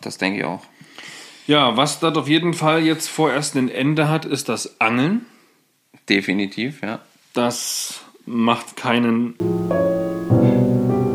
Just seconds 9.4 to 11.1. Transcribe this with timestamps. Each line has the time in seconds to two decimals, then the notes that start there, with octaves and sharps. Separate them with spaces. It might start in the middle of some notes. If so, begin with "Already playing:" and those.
Already playing: A2 F3 G#3
9.71 C#5
10.30 C2 B2 G3 C4
10.89 G4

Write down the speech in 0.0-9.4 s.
das denke ich auch. Ja, was das auf jeden Fall jetzt vorerst ein Ende hat, ist das Angeln. Definitiv, ja. Das macht keinen